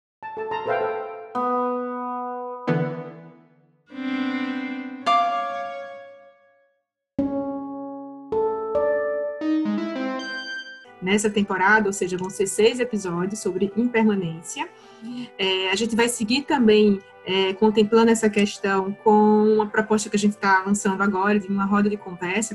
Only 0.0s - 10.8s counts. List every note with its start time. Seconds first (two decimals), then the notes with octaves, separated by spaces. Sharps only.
0.23 A5
0.37 A4 A5
0.51 A5 A#5 C6 D#6
0.66 A4 B4 C5 E5 F5 G5
0.81 A4
1.35 B3
2.67 D3 E3 B3
3.92 B3 C4 D4
5.06 C#5 F5 D6
7.19 C#4
8.32 A4
8.75 D5
9.41 D#4
9.65 G#3
9.78 E4
9.95 C4
10.19 G6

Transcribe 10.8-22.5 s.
nessa temporada, ou seja, vão ser seis episódios sobre impermanência. É, a gente vai seguir também é, contemplando essa questão com uma proposta que a gente está lançando agora de uma roda de conversa.